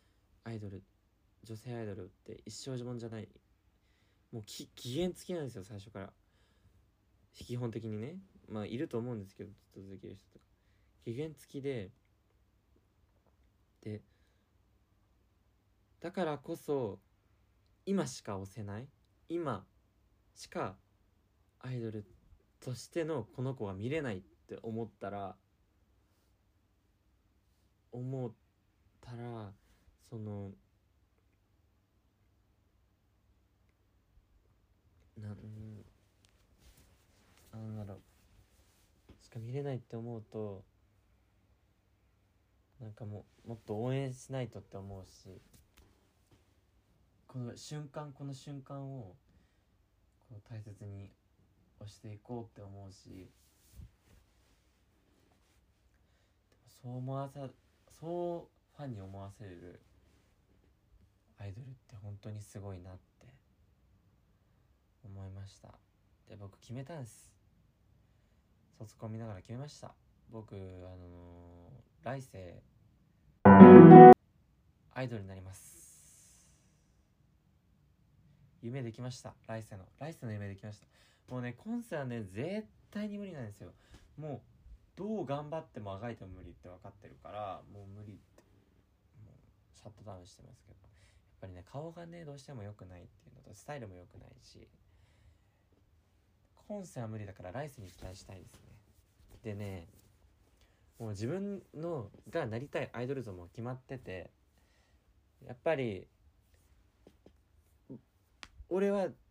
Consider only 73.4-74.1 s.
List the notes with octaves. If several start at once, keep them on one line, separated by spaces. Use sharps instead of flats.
G2
F#3 B3
E3
B3 F#4